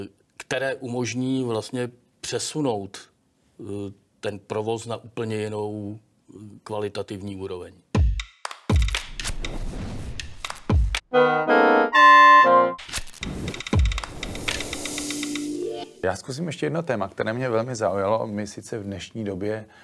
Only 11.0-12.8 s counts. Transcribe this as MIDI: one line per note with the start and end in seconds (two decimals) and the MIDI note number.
11.13 11.40 51
11.13 11.40 59
11.13 11.40 71
11.47 11.83 56
11.47 11.83 58
11.47 11.83 59
11.47 11.83 61
11.47 11.83 63
11.47 11.83 69
11.94 12.42 62
11.94 12.42 81
11.94 12.42 82
11.94 12.42 84
12.44 12.68 46
12.44 12.68 53
12.44 12.68 60
12.44 12.68 84